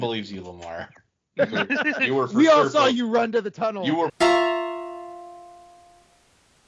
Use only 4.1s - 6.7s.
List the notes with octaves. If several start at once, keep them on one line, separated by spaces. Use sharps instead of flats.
F4 E5 A#5 C#6